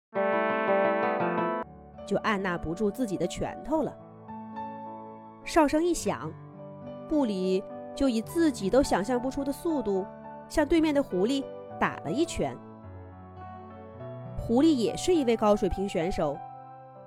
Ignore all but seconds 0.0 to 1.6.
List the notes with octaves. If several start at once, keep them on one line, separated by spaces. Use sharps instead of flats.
G3 A3
E4
C4
G3
E4
B3
F3 A3
E4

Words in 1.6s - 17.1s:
就按捺不住自己的拳头了。哨声一响，布里。就以自己都想象不出的速度，向对面的狐狸打了一拳。狐狸也是一位高水平选手，